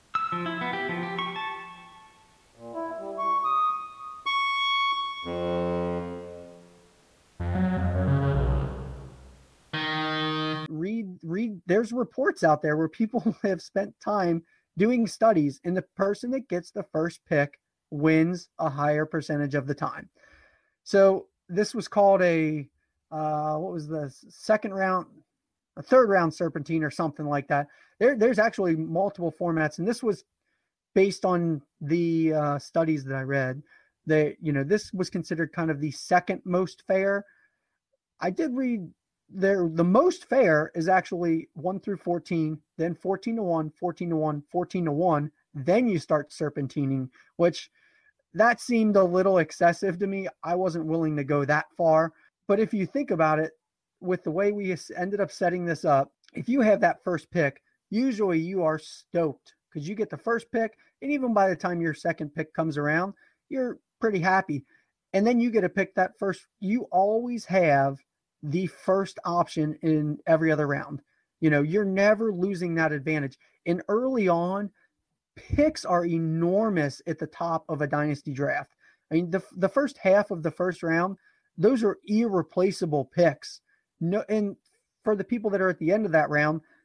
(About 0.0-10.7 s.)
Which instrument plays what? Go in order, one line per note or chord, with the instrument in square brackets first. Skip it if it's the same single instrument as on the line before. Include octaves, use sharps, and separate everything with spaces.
[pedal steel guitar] E6
F3
E4
B3
G4
F3
G4
C#6
A5
[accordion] A#2
E4
G3
C#6
D#6
[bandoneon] C#6
F2
[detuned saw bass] F2
F#3
F2
F#2
C#3
C#3
B1
C2
[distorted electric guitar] D#3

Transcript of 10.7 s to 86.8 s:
Read, read. There's reports out there where people have spent time doing studies, and the person that gets the first pick wins a higher percentage of the time. So this was called a uh, what was the second round, a third round serpentine or something like that. There, there's actually multiple formats, and this was based on the uh, studies that I read they you know this was considered kind of the second most fair. I did read there the most fair is actually 1 through 14 then 14 to 1 14 to 1 14 to 1 then you start serpentining which that seemed a little excessive to me. I wasn't willing to go that far. But if you think about it with the way we ended up setting this up if you have that first pick usually you are stoked because you get the first pick and even by the time your second pick comes around you're pretty happy. And then you get to pick that first. You always have the first option in every other round. You know, you're never losing that advantage. And early on, picks are enormous at the top of a dynasty draft. I mean, the the first half of the first round, those are irreplaceable picks. No, and for the people that are at the end of that round,